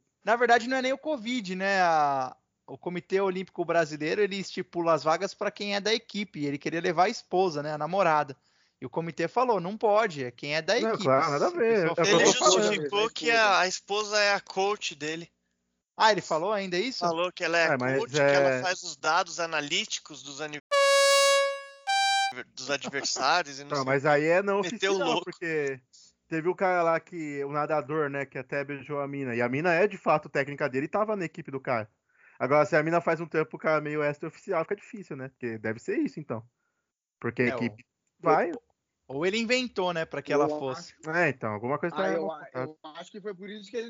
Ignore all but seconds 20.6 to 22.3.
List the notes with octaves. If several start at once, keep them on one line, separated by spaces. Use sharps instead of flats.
C#5
G5